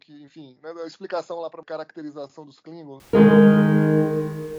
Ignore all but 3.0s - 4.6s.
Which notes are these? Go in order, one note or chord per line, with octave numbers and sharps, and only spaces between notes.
D#3 G#3 A#4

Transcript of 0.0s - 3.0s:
que, enfim, né, da explicação lá para caracterização dos Klingons,